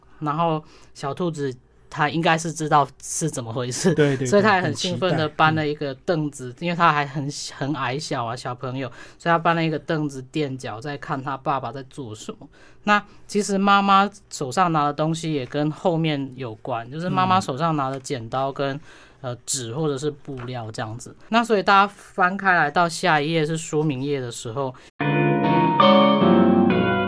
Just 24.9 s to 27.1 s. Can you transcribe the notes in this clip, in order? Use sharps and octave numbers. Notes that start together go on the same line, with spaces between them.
C#2 D3 F4 A#4 B4
C#3 E3 D#4 A#5
C#3 G#3 E4 C#5 D5 F#5 C6 D6
G2 F3 F#3 A#3 C4 E4
B1 F#4 B4 F5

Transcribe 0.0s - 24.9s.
然后小兔子。他应该是知道是怎么回事，对对，所以他也很兴奋的搬了一个凳子，因为他还很很矮小啊，小朋友，所以他搬了一个凳子垫脚，在看他爸爸在做什么。那其实妈妈手上拿的东西也跟后面有关，就是妈妈手上拿的剪刀跟呃纸或者是布料这样子。那所以大家翻开来到下一页是说明页的时候，